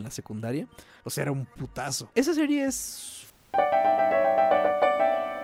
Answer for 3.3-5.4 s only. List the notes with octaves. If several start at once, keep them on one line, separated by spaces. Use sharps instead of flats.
G5
D5 F#5
E5 G5
E5 G5
E5 G5
C#5 E5
E5 G5
E5 G5
D5 F#5
D5 F#5
D5 F#5
E5 G5